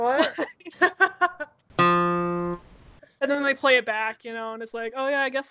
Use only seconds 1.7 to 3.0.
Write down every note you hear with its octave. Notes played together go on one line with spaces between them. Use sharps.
F3